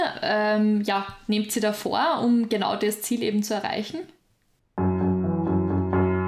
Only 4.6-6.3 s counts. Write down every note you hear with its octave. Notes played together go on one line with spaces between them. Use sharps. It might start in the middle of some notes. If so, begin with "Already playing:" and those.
F#2
F#2
E3
F#2
F#2
F#2